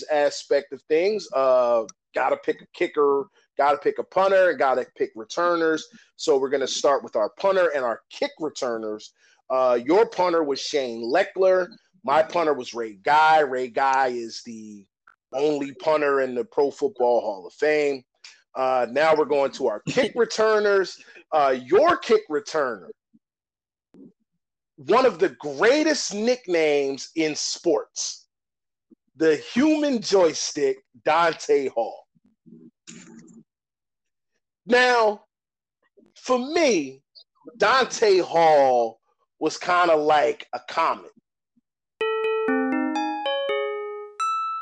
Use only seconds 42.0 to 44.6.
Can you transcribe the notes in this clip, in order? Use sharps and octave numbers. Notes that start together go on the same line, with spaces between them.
A4
A4
C4
D#4
G#5
C#5
G#4
E6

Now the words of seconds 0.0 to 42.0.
aspect of things. Uh gotta pick a kicker Got to pick a punter, got to pick returners. So we're going to start with our punter and our kick returners. Uh, your punter was Shane Lechler. My punter was Ray Guy. Ray Guy is the only punter in the Pro Football Hall of Fame. Uh, now we're going to our kick returners. Uh, your kick returner, one of the greatest nicknames in sports, the human joystick, Dante Hall. Now, for me, Dante Hall was kind of like a comet.